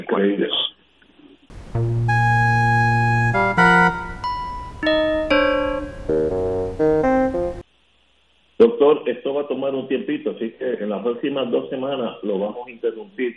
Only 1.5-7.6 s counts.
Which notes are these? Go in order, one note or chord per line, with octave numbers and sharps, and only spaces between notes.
A#2
G#5
G3 F5
F3 A#4 F#5 B5
B5
D#4 D#5
D4 C5 C#5
D#2
F#2
D#3
C4
F3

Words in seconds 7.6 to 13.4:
Doctor, esto va a tomar un tiempito, así que en las próximas dos semanas lo vamos a interrumpir